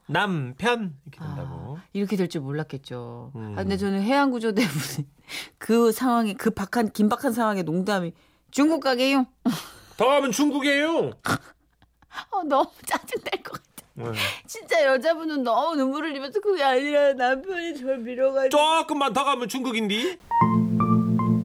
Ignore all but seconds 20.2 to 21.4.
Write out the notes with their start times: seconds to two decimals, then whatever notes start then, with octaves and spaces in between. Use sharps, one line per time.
20.31 A#5
20.41 A#2 F3 A3 C6
20.80 A#2 F3 A3 D6
21.19 A#2 F3 A3 C6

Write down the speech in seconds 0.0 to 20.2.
남편 이렇게 된다고. 아, 이렇게 될 줄 몰랐겠죠. 음. 아, 근데 저는 해양 구조 때문에 그 상황에 그 박한 긴박한 상황에 농담이 중국 가게요. 다음은 중국이에요. 어, 너무 짜증 날 것 같아. 네. 진짜 여자분은 너무 눈물을 흘리면서 그게 아니라 남편이 저를 밀어가지고 조금만 더 가면 중국인디.